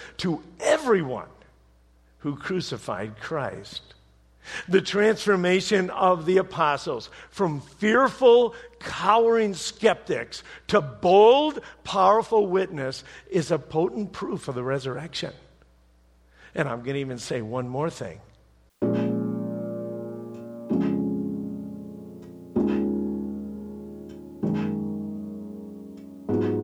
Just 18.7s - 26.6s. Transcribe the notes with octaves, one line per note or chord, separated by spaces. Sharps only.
A#2 F3 G#3 C#4 F4
F2 C#3 G#3 C#4 F4
D#2 D#3 G#3 C#4 F4
F#2 D#3 G#3 C#4
G#2 F#3 B3 F4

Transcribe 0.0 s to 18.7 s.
to everyone who crucified Christ. The transformation of the apostles from fearful, cowering skeptics to bold, powerful witness is a potent proof of the resurrection. And I'm going to even say one more thing